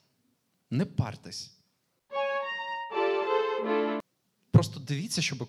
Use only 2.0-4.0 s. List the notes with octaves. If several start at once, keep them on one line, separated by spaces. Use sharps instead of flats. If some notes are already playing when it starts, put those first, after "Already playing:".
C#5 G#5
A#5
F4 G4 A4 D5 A5
G#4 A4 C5
A3 D4 E4 F4 A4